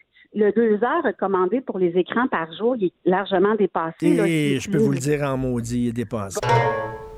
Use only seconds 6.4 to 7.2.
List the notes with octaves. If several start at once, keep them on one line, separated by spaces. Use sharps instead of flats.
B2
A#3
A2